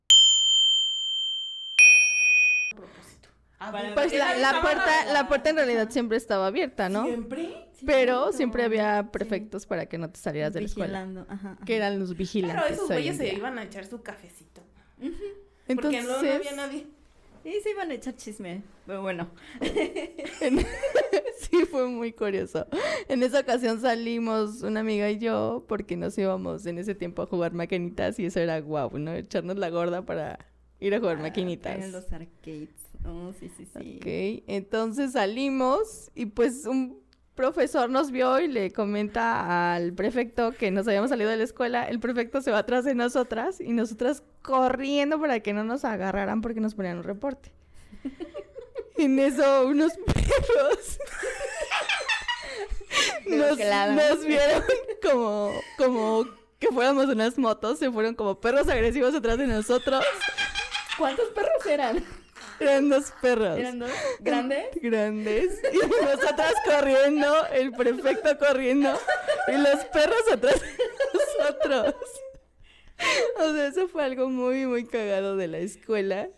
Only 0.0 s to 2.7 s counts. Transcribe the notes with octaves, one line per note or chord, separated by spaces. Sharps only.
G7
D#7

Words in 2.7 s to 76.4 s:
propósito. A Para ver, Pues ¿qué la, puerta, a- la puerta en realidad siempre estaba abierta, ¿no? ¿Siempre? Sí, Pero siempre había Sí. prefectos para que no te salieras de la escuela. Vigilando, ajá, ajá. Que eran los vigilantes. Pero esos güeyes se iban a echar su cafecito. Entonces, porque no, no había nadie. Sí, se iban a echar chisme. Pero bueno. en- sí, fue muy curioso. En esa ocasión salimos una amiga y yo porque nos íbamos en ese tiempo a jugar maquinitas y eso era guau, ¿no? Echarnos la gorda para ir a jugar maquinitas. En los arcades. Oh, sí, sí, sí. Ok, entonces salimos y pues un profesor nos vio y le comenta al prefecto que nos habíamos salido de la escuela. El prefecto se va atrás de nosotras y nosotras corriendo para que no nos agarraran porque nos ponían un reporte. en eso unos perros nos, nos vieron como, como que fuéramos unas motos, se fueron como perros agresivos atrás de nosotros. ¿Cuántos perros eran? Eran dos perros. ¿Eran dos? ¿Grandes? Grandes. Y nosotras corriendo, el prefecto corriendo, y los perros atrás de nosotros. O sea, eso fue algo muy, muy cagado de la escuela.